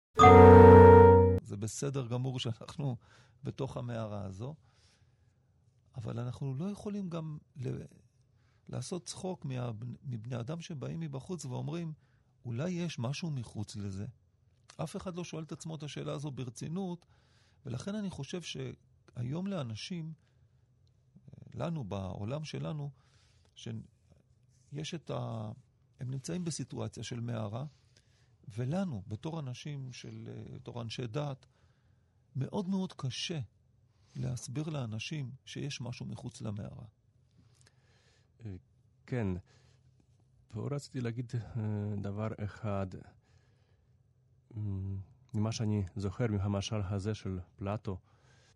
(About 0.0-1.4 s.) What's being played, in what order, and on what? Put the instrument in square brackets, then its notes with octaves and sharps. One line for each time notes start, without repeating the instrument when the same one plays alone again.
[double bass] F#2 B3 [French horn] A4 [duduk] A#4 [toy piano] F#5 D6 D#6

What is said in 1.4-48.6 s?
זה בסדר גמור שאנחנו בתוך המערה הזו, אבל אנחנו לא יכולים גם ל... לעשות צחוק מבני אדם שבאים מבחוץ ואומרים, אולי יש משהו מחוץ לזה? אף אחד לא שואל את עצמו את השאלה הזו ברצינות, ולכן אני חושב שהיום לאנשים, לנו, בעולם שלנו, שיש את ה... הם נמצאים בסיטואציה של מערה, ולנו, בתור אנשים של... בתור אנשי דת, מאוד מאוד קשה להסביר לאנשים שיש משהו מחוץ למערה. כן, פה רציתי להגיד דבר אחד. ממה שאני זוכר מהמשל הזה של פלטו,